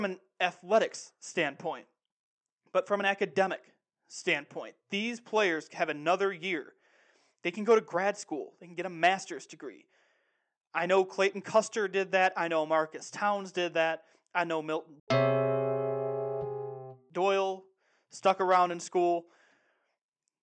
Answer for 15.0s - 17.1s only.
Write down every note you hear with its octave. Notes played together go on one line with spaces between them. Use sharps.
C3 G#4 C#5 E5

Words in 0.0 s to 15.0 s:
an athletics standpoint, but from an academic standpoint. These players have another year. They can go to grad school, they can get a master's degree. I know Clayton Custer did that. I know Marcus Towns did that. I know Milton